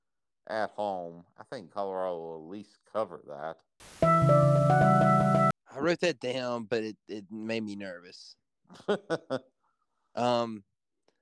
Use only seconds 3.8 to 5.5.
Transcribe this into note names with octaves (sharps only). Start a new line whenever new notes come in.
E3 E5
C#3
D5
C#3
E5
E3
F#5
G3 E5
G3 E5
G3 E5
E5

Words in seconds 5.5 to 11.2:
I wrote that down, but it, it made me nervous. Um,